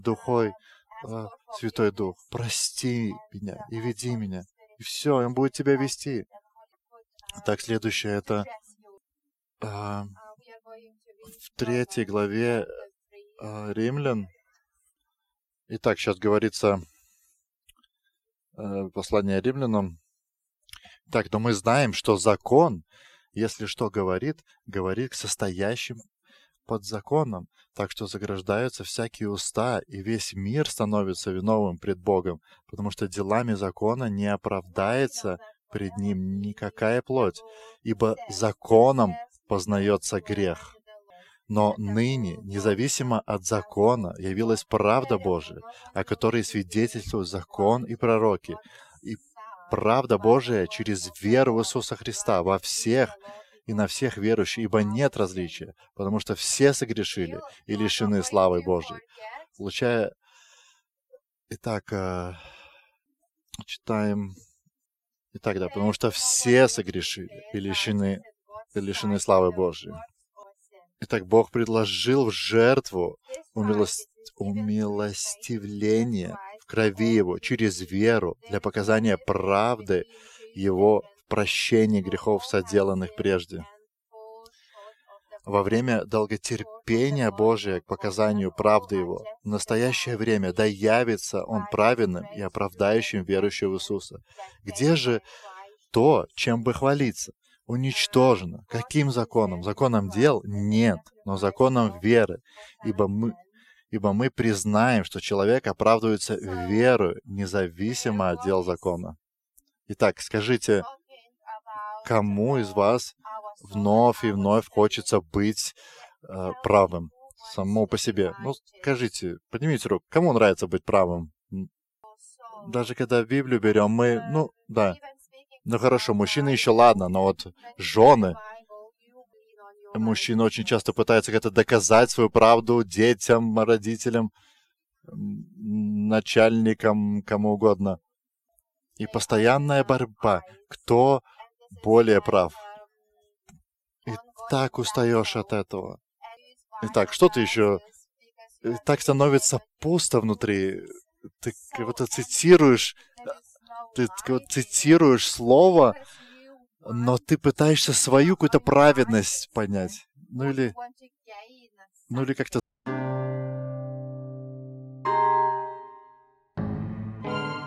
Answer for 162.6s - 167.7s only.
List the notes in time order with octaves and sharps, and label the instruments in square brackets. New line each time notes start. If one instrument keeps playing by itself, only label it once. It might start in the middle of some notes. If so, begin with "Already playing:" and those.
[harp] C3 D4 G4
G4 G#4 D#5 A#5 C6
[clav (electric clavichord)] G#1 F2 C#3 [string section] A2
[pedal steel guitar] D3 [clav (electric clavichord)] G#3 B3 [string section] C6 F6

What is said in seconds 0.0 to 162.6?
Духой, э, Святой Дух, прости меня и веди меня. И все, Он будет тебя вести. Так, следующее это э, в третьей главе э, Римлян. Итак, сейчас говорится э, послание римлянам. Так, но мы знаем, что закон, если что говорит, говорит к состоящим под законом, так что заграждаются всякие уста, и весь мир становится виновым пред Богом, потому что делами закона не оправдается пред ним никакая плоть, ибо законом познается грех. Но ныне, независимо от закона, явилась правда Божия, о которой свидетельствуют закон и пророки. И правда Божия через веру в Иисуса Христа во всех и на всех верующих, ибо нет различия, потому что все согрешили и лишены славы Божьей. Получая... Итак, э, читаем... Итак, да, потому что все согрешили и лишены, и лишены славы Божьей. Итак, Бог предложил в жертву умилост... умилостивление в крови Его через веру для показания правды Его прощение грехов, соделанных прежде. Во время долготерпения Божия к показанию правды Его, в настоящее время да явится Он праведным и оправдающим верующего Иисуса. Где же то, чем бы хвалиться? Уничтожено. Каким законом? Законом дел? Нет, но законом веры. Ибо мы, ибо мы признаем, что человек оправдывается верою, независимо от дел закона. Итак, скажите, кому из вас вновь и вновь хочется быть э, правым само по себе? Ну, скажите, поднимите руку, кому нравится быть правым? Даже когда Библию берем, мы, ну, да, ну хорошо, мужчины еще ладно, но вот жены, мужчины очень часто пытаются как-то доказать свою правду детям, родителям, начальникам, кому угодно. И постоянная борьба. Кто более прав. И так устаешь от этого. Итак, что ты еще? И так становится пусто внутри. Ты кого-то цитируешь, ты цитируешь слово, но ты пытаешься свою какую-то праведность понять. Ну или, ну или как-то